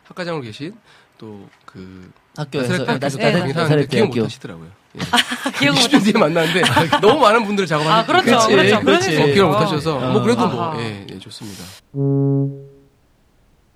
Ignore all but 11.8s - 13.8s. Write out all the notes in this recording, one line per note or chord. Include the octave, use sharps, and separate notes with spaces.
C#3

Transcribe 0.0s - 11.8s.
학과장으로 계신 또그 학교에서 나사렛 나사- 네, 나사렛 나사렛 하는데 기억 못. 하시더라고요. 예. 기억 못 20년 뒤에 만났는데 너무 많은 분들을 작업하셨기 아, 그렇죠. 그렇죠. 그렇지. 수 어. 기억 못 하셔서 어. 뭐 그래도. 뭐 예, 예, 좋습니다.